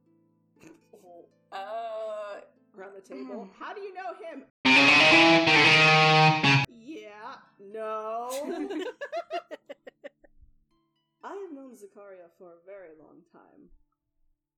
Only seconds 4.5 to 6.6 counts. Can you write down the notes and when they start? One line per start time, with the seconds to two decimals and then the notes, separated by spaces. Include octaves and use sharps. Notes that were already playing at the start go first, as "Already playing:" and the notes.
4.66 C3
4.76 C#3
4.88 D3
5.00 D#3
5.11 E3
5.47 D#3
5.56 D3
5.64 D#3
6.44 C#3